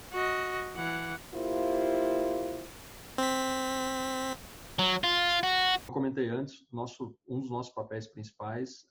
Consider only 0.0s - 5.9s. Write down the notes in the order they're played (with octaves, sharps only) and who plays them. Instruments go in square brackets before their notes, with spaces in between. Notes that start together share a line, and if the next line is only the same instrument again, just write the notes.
[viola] F#4 D#5
E3 F#5
[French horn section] A#3 E4 F4 G4 C5
[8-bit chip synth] C4 B6
[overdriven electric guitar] F#3
F4
F#4